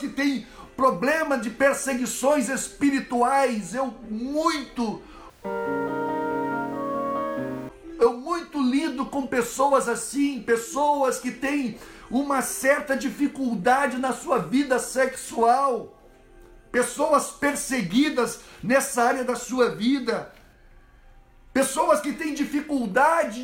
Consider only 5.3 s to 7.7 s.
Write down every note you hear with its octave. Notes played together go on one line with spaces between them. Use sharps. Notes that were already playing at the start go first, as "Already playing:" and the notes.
G3 A#4
C#3
D#4 A#4
D#4
C#3
A#3
D#4 C#5
A#3
D#4
C3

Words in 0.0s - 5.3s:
que têm problema de perseguições espirituais. Eu muito